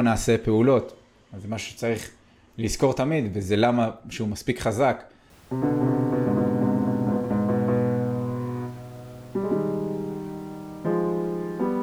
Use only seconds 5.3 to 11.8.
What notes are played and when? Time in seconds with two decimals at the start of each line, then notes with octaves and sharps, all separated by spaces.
5.51 C3
5.62 B2 D3
5.81 C3
5.87 B2
6.12 B2
6.27 G#2
6.37 B2
6.61 G#2 C3
6.87 B2
7.07 G#2
7.11 B2
7.24 B2
7.30 G#2
7.48 B2
7.68 B2
9.35 G3
9.43 G#3
9.51 D#3 G3
10.85 F3 G#3
11.59 G3 B3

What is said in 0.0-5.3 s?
נעשה פעולות, אז זה משהו שצריך לזכור תמיד, וזה למה שהוא מספיק חזק.